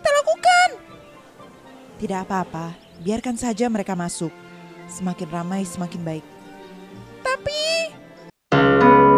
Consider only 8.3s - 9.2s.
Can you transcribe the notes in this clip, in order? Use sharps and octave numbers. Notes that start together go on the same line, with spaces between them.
C#2
B3